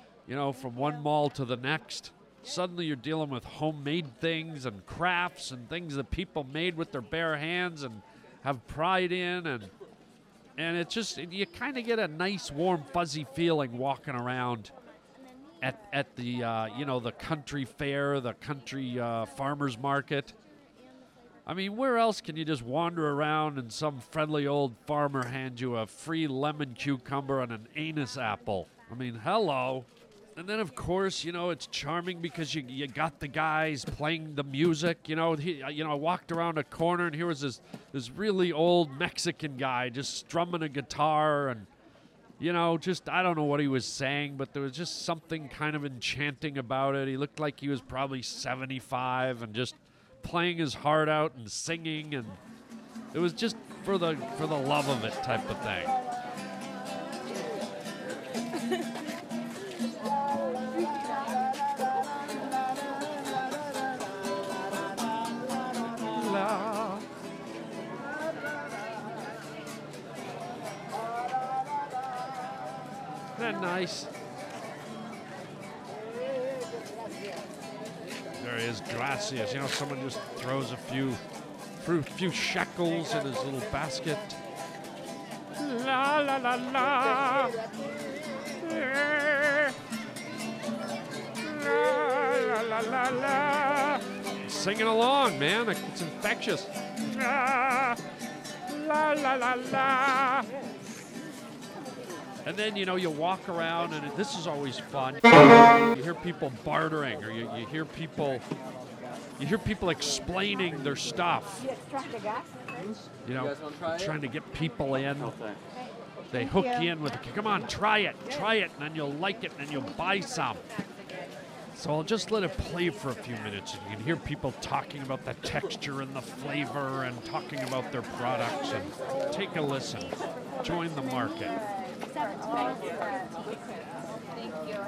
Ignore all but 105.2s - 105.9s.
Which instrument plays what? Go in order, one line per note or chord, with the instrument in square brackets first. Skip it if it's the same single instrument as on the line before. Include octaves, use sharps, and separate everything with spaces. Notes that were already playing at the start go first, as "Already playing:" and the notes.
[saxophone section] A#3
E3
D3
C#3
A#3